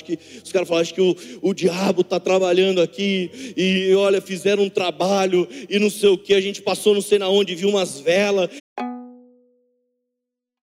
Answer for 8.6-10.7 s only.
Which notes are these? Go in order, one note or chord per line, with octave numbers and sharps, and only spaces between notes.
B3 G#5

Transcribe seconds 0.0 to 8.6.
que os caras falam, acho que o, o diabo está trabalhando aqui, e olha, fizeram um trabalho, e não sei o que, a gente passou não sei na onde, viu umas velas,